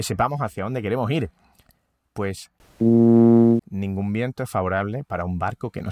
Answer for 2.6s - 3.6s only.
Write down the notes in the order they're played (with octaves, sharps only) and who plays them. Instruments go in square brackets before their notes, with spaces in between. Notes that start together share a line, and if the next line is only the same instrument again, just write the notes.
[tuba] A#2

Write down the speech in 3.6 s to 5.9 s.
ningún viento es favorable para un barco que no